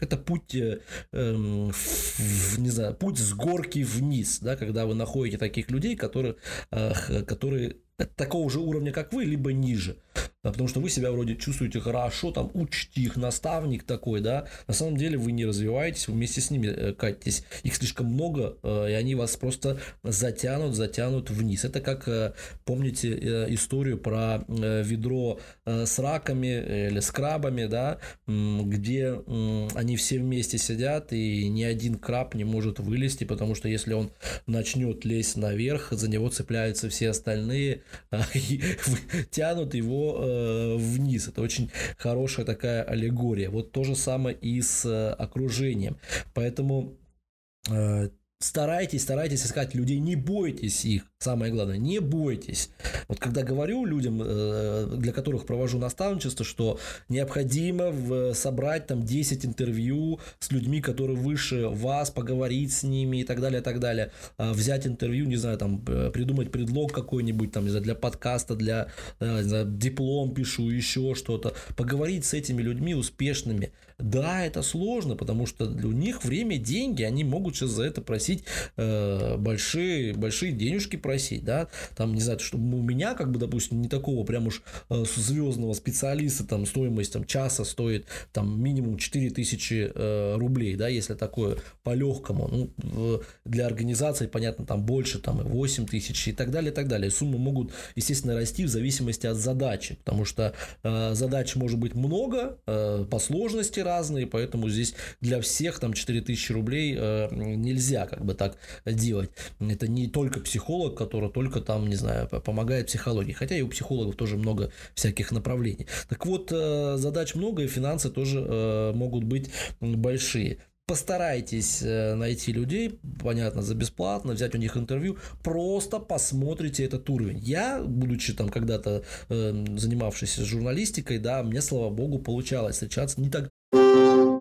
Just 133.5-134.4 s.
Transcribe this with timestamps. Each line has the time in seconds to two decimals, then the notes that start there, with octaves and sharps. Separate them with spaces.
133.73 C4 G4
133.93 C4
134.14 C4